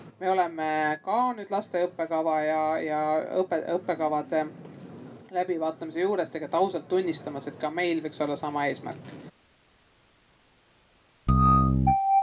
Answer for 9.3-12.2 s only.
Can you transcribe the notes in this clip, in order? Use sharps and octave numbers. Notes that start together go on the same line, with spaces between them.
C2 D#6
G5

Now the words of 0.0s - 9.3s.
me oleme ka nüüd laste õppekava ja, ja õppe, õppekavade läbivaatamise juures tegelikult ausalt tunnistamas, et ka meil võiks olla sama eesmärk